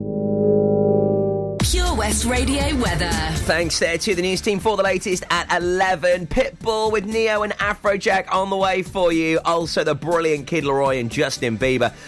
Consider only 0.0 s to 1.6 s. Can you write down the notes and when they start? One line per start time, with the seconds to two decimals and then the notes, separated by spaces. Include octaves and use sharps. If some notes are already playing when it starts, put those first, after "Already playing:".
Already playing: G#1 G#2 G3
0.38 G#4
0.83 G4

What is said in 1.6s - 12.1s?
Pure West Radio weather. Thanks there to the news team for the latest at 11. Pitbull with Ne-Yo and Afrojack on the way for you. Also, the brilliant Kid Laroi and Justin Bieber.